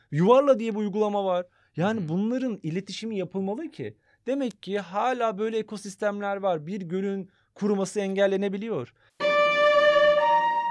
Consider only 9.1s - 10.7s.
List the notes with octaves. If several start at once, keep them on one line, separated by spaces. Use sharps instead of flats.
D5
A#5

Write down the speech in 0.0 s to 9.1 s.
Yuvarla diye bir uygulama var. Yani Hı. bunların iletişimi yapılmalı ki. Demek ki hala böyle ekosistemler var. Bir gölün kuruması engellenebiliyor.